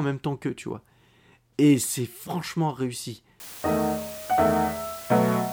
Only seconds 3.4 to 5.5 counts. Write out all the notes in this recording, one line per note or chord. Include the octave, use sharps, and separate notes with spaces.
E2 D#3 A3 D#5
F#5
E2 D#3 A3 E5
B2 F#3 A3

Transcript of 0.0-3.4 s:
en même temps qu'eux, tu vois. Et c'est franchement réussi.